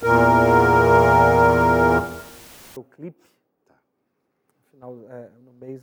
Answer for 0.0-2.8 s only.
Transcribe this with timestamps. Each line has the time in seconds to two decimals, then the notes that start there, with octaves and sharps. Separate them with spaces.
0.03 E2 A#2 A#4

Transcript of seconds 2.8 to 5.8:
o clipe Tá, no, final, é, no mês